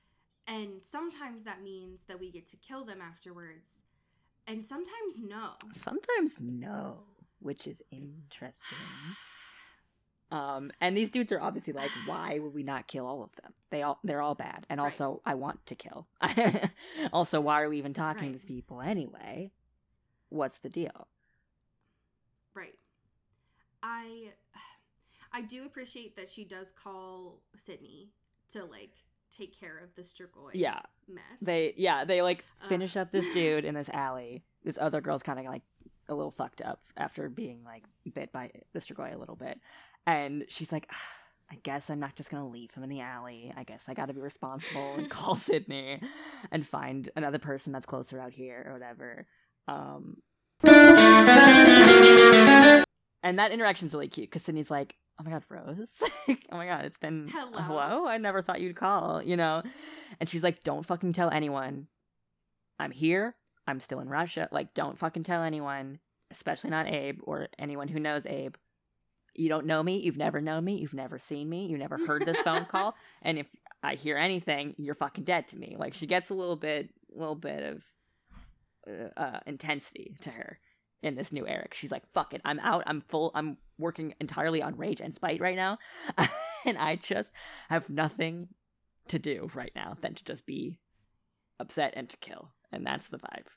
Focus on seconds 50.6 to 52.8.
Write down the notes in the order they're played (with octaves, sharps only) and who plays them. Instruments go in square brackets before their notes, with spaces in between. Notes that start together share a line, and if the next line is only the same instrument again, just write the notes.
[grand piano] D#4
[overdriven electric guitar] D4 [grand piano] E4
[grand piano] D#4
E4
[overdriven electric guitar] A3
[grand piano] E4
[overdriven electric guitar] B3
C#4
C4
[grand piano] D#4
[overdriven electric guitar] B3 [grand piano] E4
[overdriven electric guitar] A3 [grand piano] F4
[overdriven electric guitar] A#3 [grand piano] F#4
[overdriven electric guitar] A#3
A#3
A3
C#4
D4